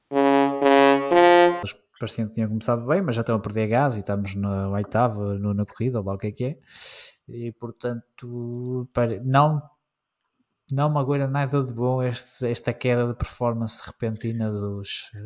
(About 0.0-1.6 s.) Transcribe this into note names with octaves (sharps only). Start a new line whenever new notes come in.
C#3
C#3
F3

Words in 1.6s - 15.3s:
Eles pareciam que tinham começado bem, mas já estão a perder gás e estamos na oitava, na corrida, ou lá o que é que é. E portanto, não, não me aguenta nada de bom este, esta queda de performance repentina dos,